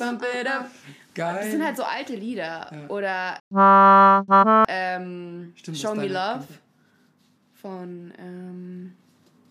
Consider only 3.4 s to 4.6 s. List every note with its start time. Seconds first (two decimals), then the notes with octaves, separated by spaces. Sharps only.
3.54 G3
4.30 G3
4.44 A3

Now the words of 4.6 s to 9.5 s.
ähm, Stimmt, Show Me Love von ähm,